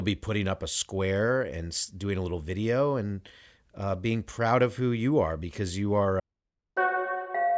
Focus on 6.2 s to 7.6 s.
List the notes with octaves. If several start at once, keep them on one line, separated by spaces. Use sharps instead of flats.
F#4 C#5
F5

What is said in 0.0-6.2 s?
be putting up a square and doing a little video and uh, being proud of who you are because you are